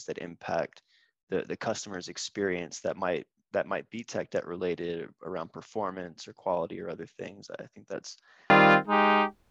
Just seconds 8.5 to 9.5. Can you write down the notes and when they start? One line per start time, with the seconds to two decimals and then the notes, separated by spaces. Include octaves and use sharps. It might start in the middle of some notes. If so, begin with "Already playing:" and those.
Already playing: D#3 G3 C4 F4
8.85 G#3 D#4 G4